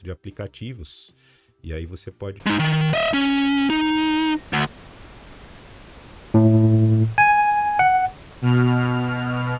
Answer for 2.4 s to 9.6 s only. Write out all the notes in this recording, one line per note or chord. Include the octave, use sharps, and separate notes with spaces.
G#3 D#4
D#3
D#5 E5
C#4
D#4
D2
A2
G#5
F#5
B2 F6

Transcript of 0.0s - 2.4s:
de aplicativos, e aí você pode